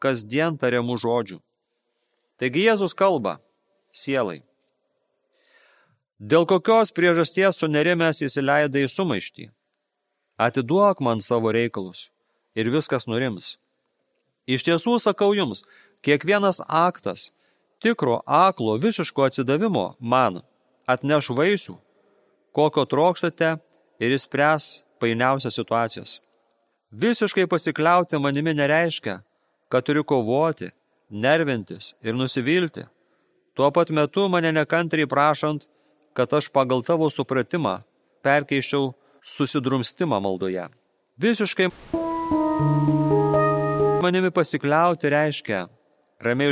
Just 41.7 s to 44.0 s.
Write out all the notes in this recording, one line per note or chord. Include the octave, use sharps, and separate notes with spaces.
E4
D#4
D3
D#4
G#4
D#5
G#4